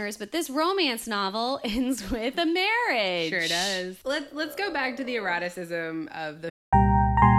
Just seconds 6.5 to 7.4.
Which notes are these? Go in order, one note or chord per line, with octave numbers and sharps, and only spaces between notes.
C2 A#2 G3 G5 A#5
A#5
A#2 G3 G#5 C6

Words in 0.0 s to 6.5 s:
but this romance novel ends with a marriage. Sure does. Let's let's go back to the eroticism of the